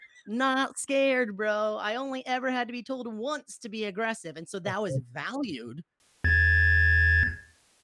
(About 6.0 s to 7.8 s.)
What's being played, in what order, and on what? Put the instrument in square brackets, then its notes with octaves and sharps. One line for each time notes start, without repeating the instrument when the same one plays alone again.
[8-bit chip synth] E2 G#6 A6